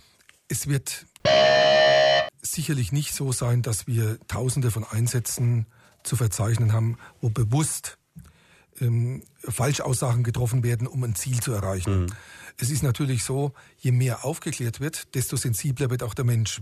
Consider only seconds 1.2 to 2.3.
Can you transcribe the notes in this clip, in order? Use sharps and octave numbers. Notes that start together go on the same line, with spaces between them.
C#5 D#5